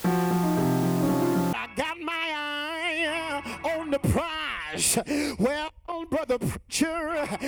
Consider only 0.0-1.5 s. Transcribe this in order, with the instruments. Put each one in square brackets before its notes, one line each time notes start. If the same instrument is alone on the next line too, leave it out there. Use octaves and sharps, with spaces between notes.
[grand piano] F3 F#4
F3
D#4
C3
F3
D#4
C#4
F3
F4
F3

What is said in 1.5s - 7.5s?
I got my eye on the prize. Well, brother preacher,